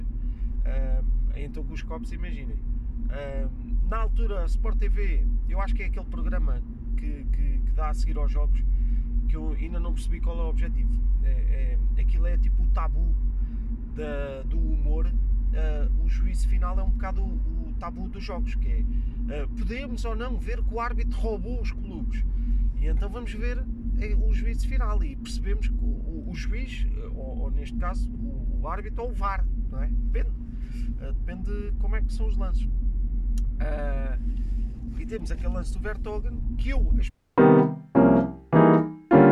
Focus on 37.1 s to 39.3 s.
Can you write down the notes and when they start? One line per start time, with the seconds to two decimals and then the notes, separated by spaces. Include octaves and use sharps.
37.38 C3 D#3 G3 B3
37.95 C2 C3 F3 A#3 C#4
38.53 E3 G3 A#3 D#4 G#4
39.11 D3 G3 A#3 C#4 F4